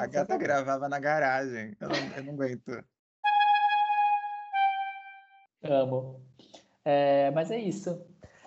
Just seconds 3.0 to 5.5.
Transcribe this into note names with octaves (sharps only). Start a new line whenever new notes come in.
G#5
G#5
G#5
G#5
G#5
G5